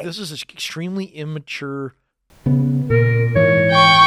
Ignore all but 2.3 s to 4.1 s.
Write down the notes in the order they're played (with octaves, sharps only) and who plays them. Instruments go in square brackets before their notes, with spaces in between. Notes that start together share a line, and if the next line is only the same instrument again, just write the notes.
[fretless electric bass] C#3 B3
[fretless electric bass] A#2 [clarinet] A#4
[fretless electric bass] G#2 E3 [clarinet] C#5
[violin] G5 C#6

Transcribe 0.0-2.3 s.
this is an extremely immature